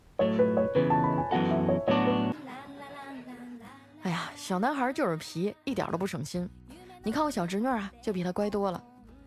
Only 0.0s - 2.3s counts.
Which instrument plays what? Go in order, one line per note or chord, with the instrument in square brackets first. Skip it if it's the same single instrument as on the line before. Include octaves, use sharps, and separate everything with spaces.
[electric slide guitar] A2 F#3 A3 [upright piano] C#5
[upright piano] B4
C#5
[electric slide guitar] C#3 E3 B3 [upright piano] B4
[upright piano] A5
B5
G#5
[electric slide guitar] F#2 E3 B3 F#4 A4 [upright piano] F#5
[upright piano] E5
C#5
[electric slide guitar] A2 F#3 B3 D4 F#4 [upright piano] C#5
[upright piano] B4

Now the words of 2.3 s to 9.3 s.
哎呀，小男孩就是皮，一点都不省心。你看我小侄女啊，就比他乖多了。